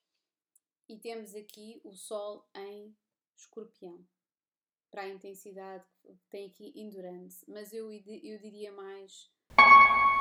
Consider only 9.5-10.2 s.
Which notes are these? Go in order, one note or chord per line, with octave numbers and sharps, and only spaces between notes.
C#6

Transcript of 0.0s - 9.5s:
E temos aqui o Sol em escorpião. Para a intensidade, tem aqui endurance, mas eu, eu diria mais